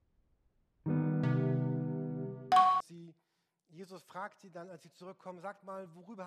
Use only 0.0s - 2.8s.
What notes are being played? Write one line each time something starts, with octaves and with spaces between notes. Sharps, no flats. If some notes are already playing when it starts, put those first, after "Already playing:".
D#3 G3 B3
C3
F#5 C#6